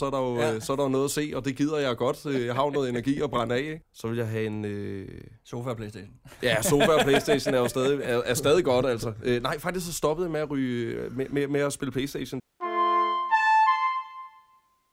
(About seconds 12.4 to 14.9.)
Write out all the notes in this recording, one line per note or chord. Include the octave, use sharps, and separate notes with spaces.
A3 F4 C6
A5
C6